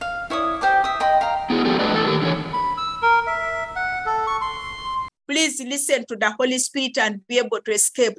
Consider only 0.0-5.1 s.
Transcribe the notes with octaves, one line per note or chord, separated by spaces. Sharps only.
F5
E4 C#5 D5 D#6
G4 C5 G5 D6
E5 D#6
D#5 G5 B5 C6
F5 G5 A#5
B3 E4 F#4 G#4
F3 B3 G4 A4
A2 A3 D4 B4 D5 D#5
A2 E3 A4 F5 A5
D#3 G4 A#4
D3 E3 C#5
B5
E6
A#4
E5
F#5
A4
C#6
C6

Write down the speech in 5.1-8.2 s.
Please listen to the Holy Spirit and be able to escape.